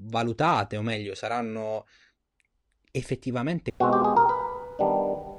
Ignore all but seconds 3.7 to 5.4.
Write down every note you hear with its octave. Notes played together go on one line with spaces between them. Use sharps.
B2 G#3 C4 F#4
G4
G#4
A#4
B4
D#3 G3 B3 D4